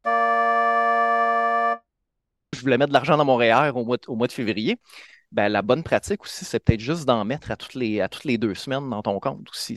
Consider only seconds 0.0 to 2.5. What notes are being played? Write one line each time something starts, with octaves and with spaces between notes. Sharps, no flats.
A#3 D5